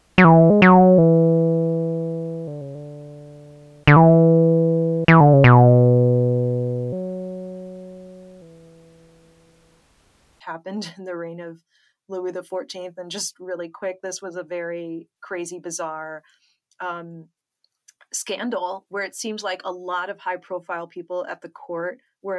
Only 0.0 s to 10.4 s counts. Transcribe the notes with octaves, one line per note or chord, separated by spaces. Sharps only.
F#3
E3
G#3
F#3
E3
D3
C#3
D3
D3
E3
E3
D3
C#3
B2
F#3
E3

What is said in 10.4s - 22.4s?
happened in the reign of Louis XIV. And just really quick, this was a very crazy, bizarre um, scandal where it seems like a lot of high profile people at the court were